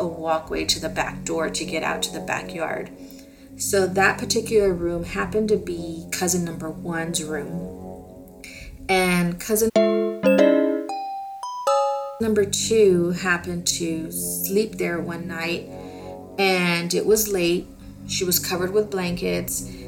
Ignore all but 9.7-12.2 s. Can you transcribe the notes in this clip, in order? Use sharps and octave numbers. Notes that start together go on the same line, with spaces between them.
G#3 F4 A4 E5
G3 C#4 C5 E7
C#4 D#4 E4 G#4 D5 D#5
G5
B5
C#5 G#5 D#6 E6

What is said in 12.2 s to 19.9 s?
number two happened to sleep there one night, and it was late. She was covered with blankets,